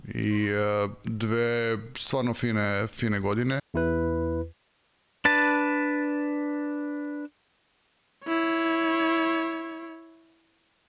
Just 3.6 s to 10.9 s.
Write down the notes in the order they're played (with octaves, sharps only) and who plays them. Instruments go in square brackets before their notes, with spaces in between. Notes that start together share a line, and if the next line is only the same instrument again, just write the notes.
[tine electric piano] E2 E4 B4
[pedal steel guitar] D4 B4 A5
[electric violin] E4 C#5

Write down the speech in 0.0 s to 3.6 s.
I uh, dve stvarno fine, fine godine.